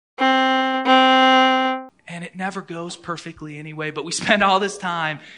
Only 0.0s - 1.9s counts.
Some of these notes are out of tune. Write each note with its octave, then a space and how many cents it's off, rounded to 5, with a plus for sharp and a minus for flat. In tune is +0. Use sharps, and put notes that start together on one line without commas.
C4 +5
C4 -5